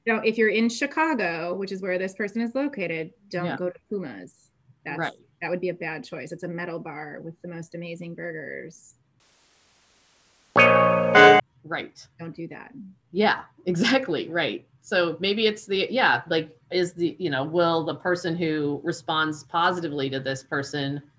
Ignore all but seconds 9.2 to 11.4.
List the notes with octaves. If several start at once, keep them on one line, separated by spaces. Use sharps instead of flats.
A#1 C#5 D#5
D3 G#3 F#5